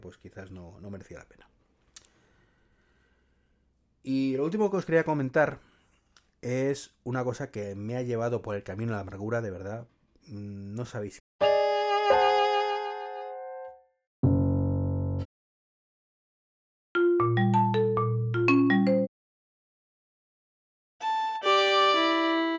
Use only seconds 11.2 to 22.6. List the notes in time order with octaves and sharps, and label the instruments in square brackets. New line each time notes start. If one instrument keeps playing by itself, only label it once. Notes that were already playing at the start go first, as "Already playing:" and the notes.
[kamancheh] G#4 [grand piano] D5 D#5 F7
[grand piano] C5 F#5 A5
[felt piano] F#1
[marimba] F4
A#2
G3
A5
A4
A#2
F4
C#4
G3
C5
[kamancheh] A5
[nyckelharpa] G4 [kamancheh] D5
[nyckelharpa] E4